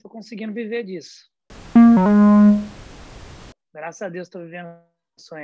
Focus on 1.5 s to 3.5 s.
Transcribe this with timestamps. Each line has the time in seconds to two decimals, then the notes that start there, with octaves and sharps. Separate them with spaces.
1.75 A#3
1.97 F#3
2.06 G#3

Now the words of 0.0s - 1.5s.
tô conseguindo viver disso.